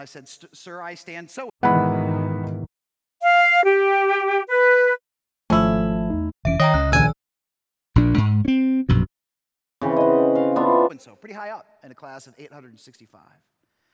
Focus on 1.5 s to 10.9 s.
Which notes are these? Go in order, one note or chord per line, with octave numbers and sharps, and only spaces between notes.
G#2 B2 D#3 E3 G#3 B3 F#5 B5
F5
G4
B4
G#1 F3 A3 C#4 E4 A5
E2 D#4
F1 E3 C#4 E5 D7
D#3 C#5 D#5 G5 A#5
C#2 C#3 C#4 F#6
A#1 D#3 G#5 E6
A#1 A#2 D4
G#2
C4 C#4
A#1 F#2 B2
C#3 E3 C4
D#5 F#5
F5
B3 D4 F4 E5